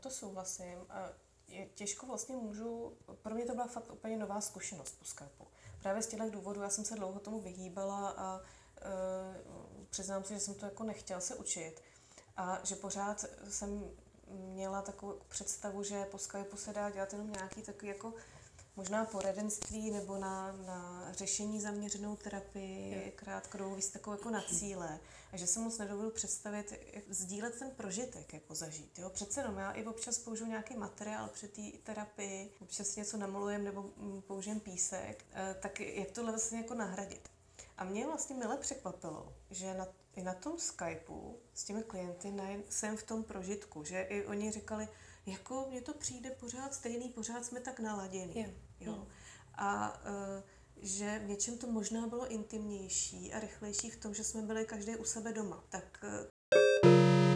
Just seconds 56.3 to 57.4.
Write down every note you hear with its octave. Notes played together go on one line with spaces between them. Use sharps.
G#4 C5 D5
C#3 F#3 F4 A#4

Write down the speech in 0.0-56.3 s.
to souhlasím. Je těžko vlastně můžu, pro mě to byla fakt úplně nová zkušenost po Skypeu. Právě z těchto důvodů já jsem se dlouho tomu vyhýbala a e, přiznám si, že jsem to jako nechtěla se učit a že pořád jsem měla takovou představu, že po Skypeu se dá dělat jenom nějaký takový jako možná poradenství nebo na, na řešení zaměřenou terapii, krátkodobou, víc takovou jako na cíle. A že se moc nedovedu představit, jak sdílet ten prožitek, jako zažít. Jo? Přece jenom já i občas použiju nějaký materiál při té terapii, občas něco namalujem nebo mm, použijem písek, eh, tak jak tohle vlastně jako nahradit. A mě vlastně mile překvapilo, že na, i na tom Skypeu s těmi klienty jsem v tom prožitku, že i oni říkali, jako mně to přijde pořád stejný, pořád jsme tak naladěni. Jo. jo. A uh, že v něčem to možná bylo intimnější a rychlejší v tom, že jsme byli každý u sebe doma. Tak uh,